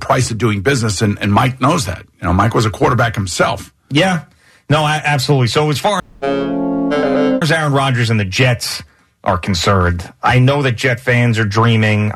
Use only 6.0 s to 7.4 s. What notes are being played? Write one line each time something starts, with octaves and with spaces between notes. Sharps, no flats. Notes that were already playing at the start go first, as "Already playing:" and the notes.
C#3 F3 A3 C#4
D3 D#3 G3 C4
C#3
D3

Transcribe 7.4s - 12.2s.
as Aaron Rodgers and the Jets are concerned, I know that Jet fans are dreaming.